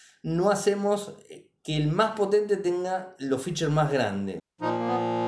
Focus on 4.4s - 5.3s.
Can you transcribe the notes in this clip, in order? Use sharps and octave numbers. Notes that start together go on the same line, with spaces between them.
A#2 F3 D#4
A#3
B3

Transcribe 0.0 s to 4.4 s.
no hacemos eh, que el más potente tenga los features más grandes.